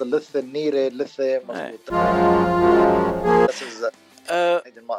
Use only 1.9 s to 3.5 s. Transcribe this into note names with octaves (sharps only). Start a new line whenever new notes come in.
F#2 F3 G#3 F4
F#2 F3 G#3
F3 A#3 G#4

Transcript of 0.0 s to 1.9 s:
اللثة النيرة اللثة مزبوط.